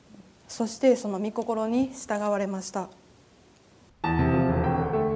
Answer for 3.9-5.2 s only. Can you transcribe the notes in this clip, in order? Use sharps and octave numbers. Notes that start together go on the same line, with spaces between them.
E2 A5
C3
F3
E1
D2 G5
D3
A3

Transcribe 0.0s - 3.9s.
そしてその御心に従われました。